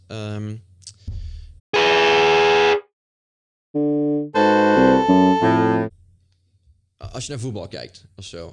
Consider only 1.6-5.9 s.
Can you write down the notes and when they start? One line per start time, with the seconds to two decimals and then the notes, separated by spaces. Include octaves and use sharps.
1.74 G#4 B4
3.75 D3
4.36 G#2 F#4 A4 B4 C5
4.77 C2
5.09 F#2
5.41 F2 A2